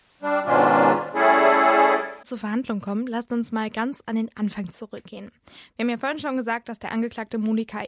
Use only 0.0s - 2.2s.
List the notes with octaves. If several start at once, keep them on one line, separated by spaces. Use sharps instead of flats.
G3 D4
G#2 B2 D#3 C#4 D4 F4
G3 A3 C#4 E4 G#4 A4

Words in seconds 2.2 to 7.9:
zur Verhandlung kommen, lasst uns mal ganz an den Anfang zurückgehen. Wir haben ja vorhin schon gesagt, dass der Angeklagte Monika